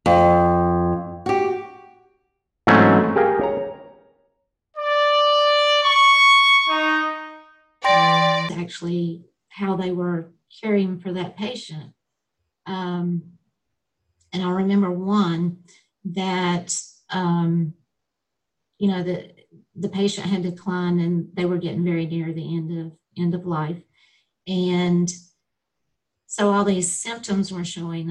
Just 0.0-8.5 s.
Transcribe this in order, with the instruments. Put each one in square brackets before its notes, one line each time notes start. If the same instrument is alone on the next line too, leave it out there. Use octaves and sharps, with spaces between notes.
[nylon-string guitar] F2
F#4 G4
[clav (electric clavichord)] G#2 E3 F#3 A3 C4 C#4
G4 G#4 A#4 F5 G5 G#5
C#5 A#5
[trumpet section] D5
C#6
D#4
[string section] E3 D5 [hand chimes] G5 C6 A#6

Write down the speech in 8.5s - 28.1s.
actually how they were caring for that patient. Um, and I remember one that um, you know the the patient had declined and they were getting very near the end of end of life, and so all these symptoms were showing